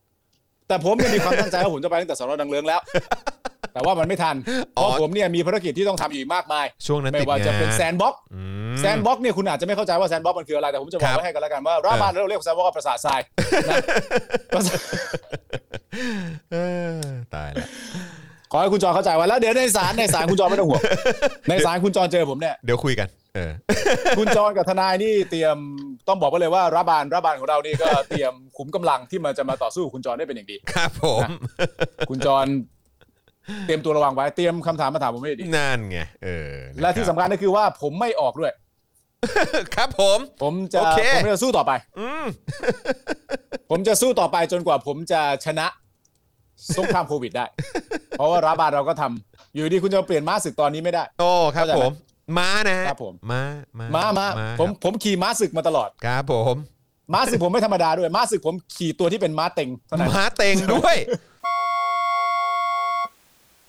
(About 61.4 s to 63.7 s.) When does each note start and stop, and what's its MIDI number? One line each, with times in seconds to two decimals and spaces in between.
61.44 63.04 77
61.44 63.04 85